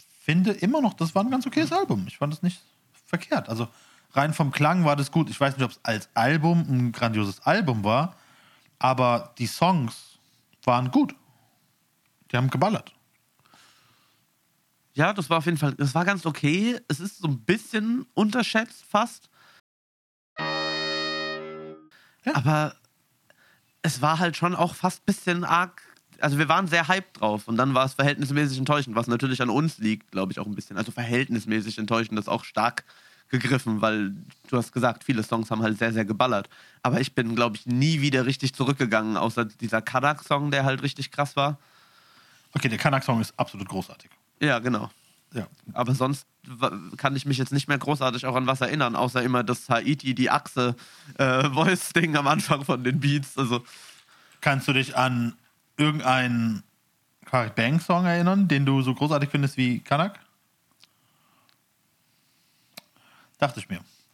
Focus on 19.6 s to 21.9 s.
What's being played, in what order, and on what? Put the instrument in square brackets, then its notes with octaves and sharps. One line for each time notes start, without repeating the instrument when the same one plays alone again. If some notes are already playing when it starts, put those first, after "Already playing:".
[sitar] D#2 [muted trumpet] D#5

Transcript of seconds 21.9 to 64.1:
Ja. Aber es war halt schon auch fast ein bisschen arg. Also wir waren sehr hyped drauf und dann war es verhältnismäßig enttäuschend, was natürlich an uns liegt, glaube ich, auch ein bisschen. Also verhältnismäßig enttäuschend ist auch stark gegriffen, weil du hast gesagt, viele Songs haben halt sehr, sehr geballert. Aber ich bin, glaube ich, nie wieder richtig zurückgegangen, außer dieser Kadak-Song, der halt richtig krass war. Okay, der Kanak-Song ist absolut großartig. Ja, genau. Ja. Aber sonst kann ich mich jetzt nicht mehr großartig auch an was erinnern, außer immer das Haiti, die Achse, äh, Voice-Ding am Anfang von den Beats. Also, Kannst du dich an irgendeinen Farid Bang Song erinnern, den du so großartig findest wie Kanak? Dachte ich mir.